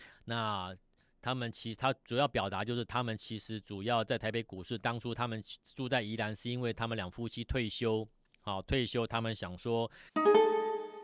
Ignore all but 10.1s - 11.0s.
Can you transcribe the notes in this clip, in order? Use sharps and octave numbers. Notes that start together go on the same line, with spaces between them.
D#4
G#4
A4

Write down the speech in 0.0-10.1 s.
那他们其实他主要表达就是，他们其实主要在台北股市，当初他们住在宜兰，是因为他们两夫妻退休，好退休，他们想说